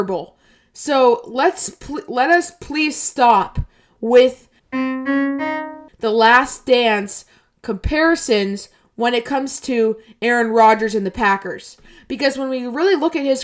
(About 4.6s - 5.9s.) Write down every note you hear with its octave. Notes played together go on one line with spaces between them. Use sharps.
C4
C#4
D#4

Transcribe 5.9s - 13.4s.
the Last Dance comparisons when it comes to Aaron Rodgers and the Packers. Because when we really look at his